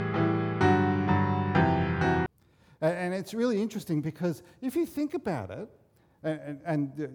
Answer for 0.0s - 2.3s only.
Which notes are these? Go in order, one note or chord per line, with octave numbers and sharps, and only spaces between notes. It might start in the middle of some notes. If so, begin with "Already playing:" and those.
Already playing: A2 E3 G3 G#4
A2 E3 G3
G2 D3 F#3 F#4
G2 D3 F#3
F2 C3 E3 G4
C3 E3 F#4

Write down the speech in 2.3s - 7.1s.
And it's really interesting because if you think about it, and,